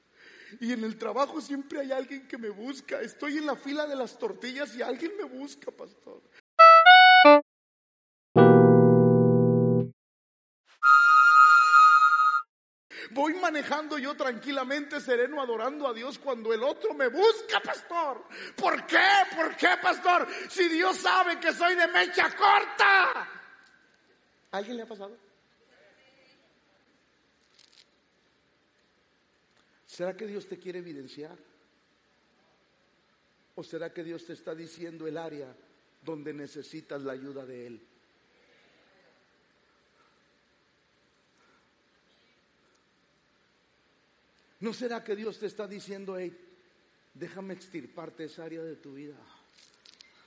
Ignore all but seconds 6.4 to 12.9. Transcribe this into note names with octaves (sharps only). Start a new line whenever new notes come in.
E5
F#5
D4
B2 E3 A#3 G4 B4
D#6 F6